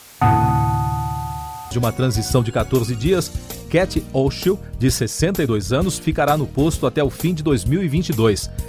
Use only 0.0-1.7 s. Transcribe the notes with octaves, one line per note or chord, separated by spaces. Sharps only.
D2 A2 C3 F#5 A5 D#6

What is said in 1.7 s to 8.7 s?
de uma transição de 14 dias, Cat Oshiel, de 62 anos, ficará no posto até o fim de 2022.